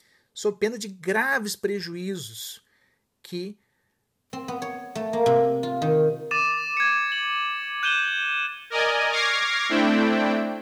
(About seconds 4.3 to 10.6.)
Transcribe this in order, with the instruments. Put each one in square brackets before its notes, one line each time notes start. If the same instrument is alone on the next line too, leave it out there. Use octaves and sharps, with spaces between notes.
[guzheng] C4
B3
C#5
A3
A#3
C3
F4
D#3
[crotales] D6 A6 D#7 E7
G#6 C#7
F#7
F#6 G6 D#7 E7 F#7 G7
[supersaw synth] A#4 D5 D#5 G#5
C#6 D6 F6 G#6 A#6 C7
A3 C4 D4 E4 G5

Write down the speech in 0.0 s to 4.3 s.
sob pena de graves prejuízos que